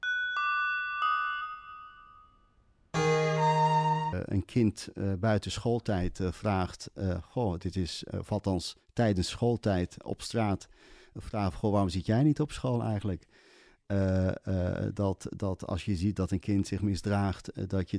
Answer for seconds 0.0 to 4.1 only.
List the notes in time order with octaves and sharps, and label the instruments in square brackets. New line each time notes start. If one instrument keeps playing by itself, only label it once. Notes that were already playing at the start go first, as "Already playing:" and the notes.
[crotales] F#6
D6
D#6
[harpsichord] D#3 [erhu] G#4
[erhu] A#5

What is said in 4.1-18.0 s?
Een kind buiten schooltijd vraagt, goh, dit is, althans tijdens schooltijd op straat, uh, vraagt, goh, waarom zit jij niet op school eigenlijk? Eh, eh, dat, dat als je ziet dat een kind zich misdraagt, eh, dat je